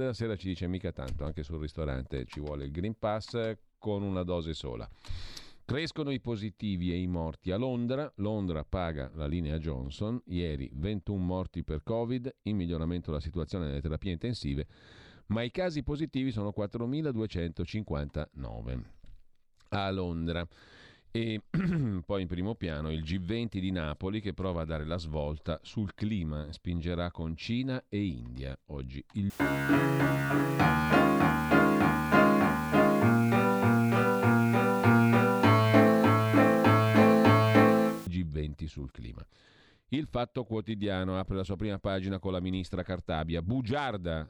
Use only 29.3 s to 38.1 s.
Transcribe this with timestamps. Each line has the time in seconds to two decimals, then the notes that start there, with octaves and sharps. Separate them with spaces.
29.40 C#2
29.69 C#3 E3
30.00 C#2
30.30 C#3 E3
30.60 D#2
30.90 D#3 G#3 C#4 F4
31.20 D#2
31.51 D#3 G#3 C#4 F4
31.81 D#2
32.11 D#3 G#3 C#4 F4
32.41 D#2
32.72 D#3 G#3 C#4 F4
33.02 A#2
33.32 G3 B3
33.62 A#2
33.92 G3 B3
34.23 A#2
34.53 G3 B3
34.84 A#2
35.13 G3 B3
35.43 A2
35.74 E3 A3 C4
36.04 A2
36.34 E3 A3 C4
36.64 A2
36.95 E3 A3 C4
37.25 A2
37.55 E3 A3 C4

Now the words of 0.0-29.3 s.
della Sera ci dice mica tanto, anche sul ristorante ci vuole il Green Pass con una dose sola. Crescono i positivi e i morti a Londra. Londra paga la linea Johnson. Ieri 21 morti per Covid, in miglioramento la situazione nelle terapie intensive, ma i casi positivi sono 4.259 a Londra. E poi in primo piano il G20 di Napoli che prova a dare la svolta sul clima, spingerà con Cina e India oggi il